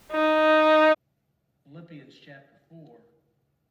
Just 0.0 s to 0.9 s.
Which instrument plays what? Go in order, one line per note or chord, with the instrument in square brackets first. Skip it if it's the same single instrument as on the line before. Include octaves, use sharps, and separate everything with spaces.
[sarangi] D#4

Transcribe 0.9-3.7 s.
Philippians chapter 4,